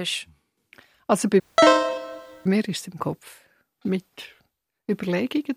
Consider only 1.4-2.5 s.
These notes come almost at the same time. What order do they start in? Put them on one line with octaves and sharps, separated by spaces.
E5 D#4 C5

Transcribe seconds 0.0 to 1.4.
hast? Also bei